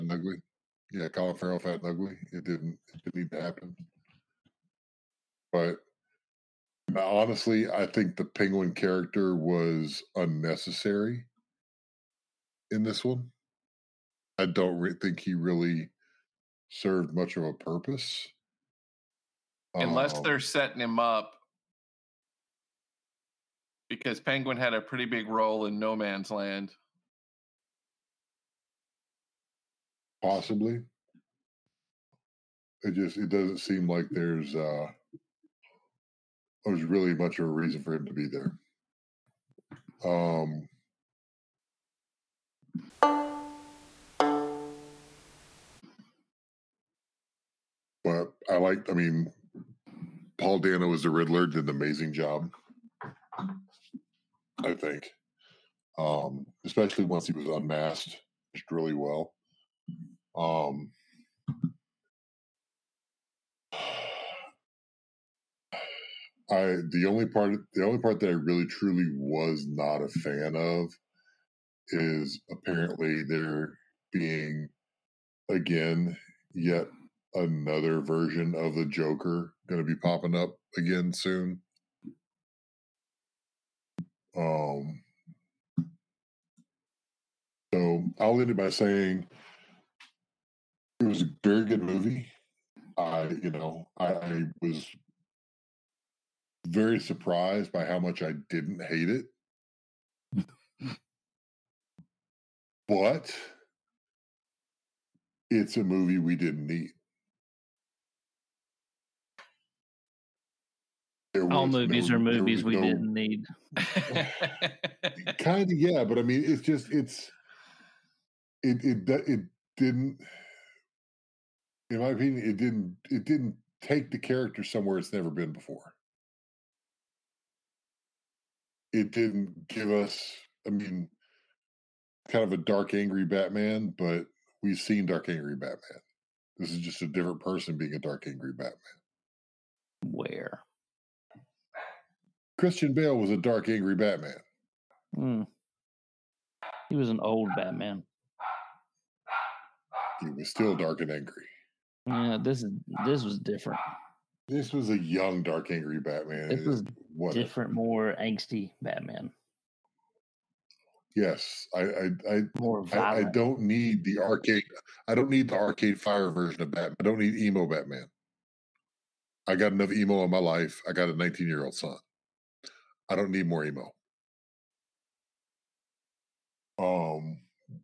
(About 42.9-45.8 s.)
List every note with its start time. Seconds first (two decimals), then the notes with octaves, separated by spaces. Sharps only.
43.03 D4
44.20 D3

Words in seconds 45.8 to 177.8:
but I like. I mean, Paul Dano as the Riddler did an amazing job. I think, um, especially once he was unmasked, just really well. Um, I the only part the only part that I really truly was not a fan of is apparently there being again yet another version of the Joker going to be popping up again soon. Um so I'll end it by saying it was a very good movie. I, you know, I, I was very surprised by how much I didn't hate it. but it's a movie we didn't need. There All movies no- are movies we no- didn't need. kind of yeah but i mean it's just it's it it do- it didn't in my opinion it didn't it didn't take the character somewhere it's never been before it didn't give us i mean kind of a dark angry batman but we've seen dark angry batman this is just a different person being a dark angry batman Where? christian bale was a dark angry batman Hmm. He was an old Batman. he was still dark and angry Yeah, this is this was different. this was a young dark angry batman This was what Different, more angsty Batman. Yes, I I I, More I. I don't need the arcade. I don't need the arcade fire version of Batman. I don't need emo Batman. I got enough emo in my life. I got a 19 year old son. I don't need more emo. Um,